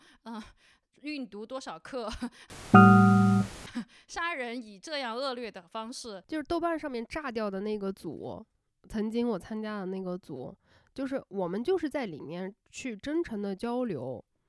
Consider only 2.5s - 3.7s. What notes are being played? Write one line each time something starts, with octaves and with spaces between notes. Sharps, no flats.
A2 G3 F#5 D#6 F6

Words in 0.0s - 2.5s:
嗯，运毒多少克，